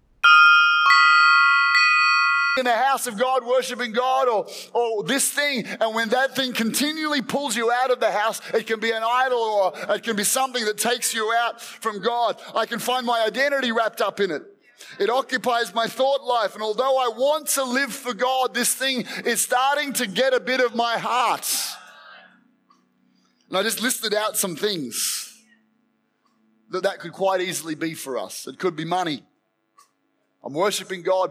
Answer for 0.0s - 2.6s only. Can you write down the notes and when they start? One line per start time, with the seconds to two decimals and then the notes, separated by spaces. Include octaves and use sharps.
0.24 D#6 F6 D#7
0.86 C#6 B6
1.75 B6 D#7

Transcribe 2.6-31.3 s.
in the house of God, worshiping God, or, or this thing. And when that thing continually pulls you out of the house, it can be an idol or it can be something that takes you out from God. I can find my identity wrapped up in it. It occupies my thought life. And although I want to live for God, this thing is starting to get a bit of my heart. And I just listed out some things that that could quite easily be for us. It could be money. I'm worshiping God,